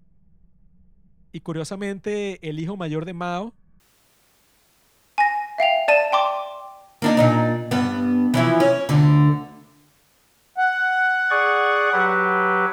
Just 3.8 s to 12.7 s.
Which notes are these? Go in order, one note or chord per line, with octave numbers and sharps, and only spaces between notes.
G#5 A#6
E5 F5 G5 F7
D5 A5 D#7 E7
G5 C6 D6
A#3 D4 D#4
A#2 D4 D#4
G2 B3
E3 F3 E4
C#4
D2 D3
F#5
G#4 D5 C#6
F#3 G4 B4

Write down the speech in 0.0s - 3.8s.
Y curiosamente, el hijo mayor de Mao,